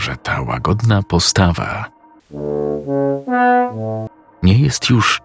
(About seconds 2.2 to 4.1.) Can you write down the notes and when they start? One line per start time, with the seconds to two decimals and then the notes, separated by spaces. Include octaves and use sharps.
2.32 D2
2.85 C#3
3.28 B3
3.70 A2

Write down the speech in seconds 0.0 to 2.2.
że ta łagodna postawa